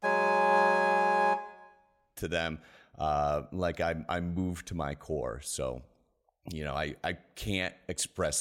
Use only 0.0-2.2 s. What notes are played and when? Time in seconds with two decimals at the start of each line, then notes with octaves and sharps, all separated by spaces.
0.03 F#3 G#3 G#5